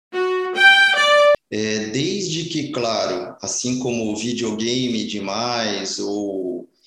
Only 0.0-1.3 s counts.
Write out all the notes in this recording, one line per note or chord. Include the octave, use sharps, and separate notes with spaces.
F#4
G5
D5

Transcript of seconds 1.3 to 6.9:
é, desde que, claro, assim como o videogame demais, ou